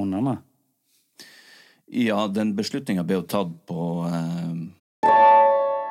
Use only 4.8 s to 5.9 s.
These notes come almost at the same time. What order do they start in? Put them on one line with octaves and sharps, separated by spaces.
A5 E5 C#5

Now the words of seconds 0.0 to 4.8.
unna den. Ja, den beslutninga ble jo tatt på eh,